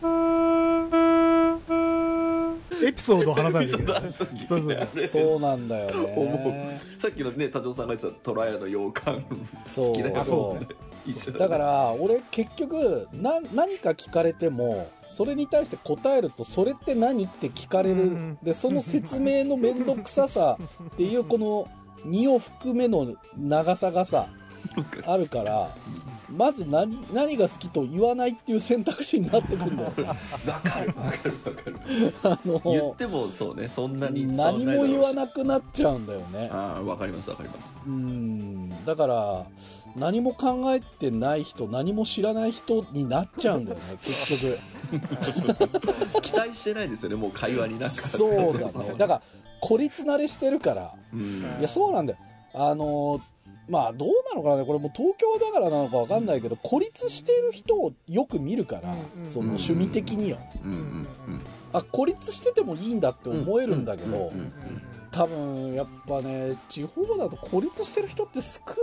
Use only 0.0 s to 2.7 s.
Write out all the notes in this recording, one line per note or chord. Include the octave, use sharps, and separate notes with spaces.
E4
E4
E4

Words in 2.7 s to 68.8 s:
エピソードを話さないといけないそうなんだよ思ね。うさっきのね田城さんが言ってたトラヤの洋館好きだよそうね一緒だから俺結局な何か聞かれてもそれに対して答えるとそれって何って聞かれる。うんでその説明の面倒くささっていうこの 2を含めの長さがさ あるからまず何何が好きと言わないっていう選択肢になってくんだよ。わかるわかるわかる。あの言ってもそうねそんなに何も言わくなくなっちゃうんだよね。ああわかりますわかります。うん。だから何も考えてない人何も知らない人になっちゃうんだよね結局期待してないですよねもう会話になんか。そうだね。だから孤立慣れしてるから。うん。いやそうなんだよ。あのーまあどうなのかな。ねこれもう東京だからなのかわかんないけど、孤立してる人をよく見るから、その趣味的によ、うんうんうんあ孤立しててもいいんだって思えるんだけど、多分やっぱね地方だと孤立してる人って少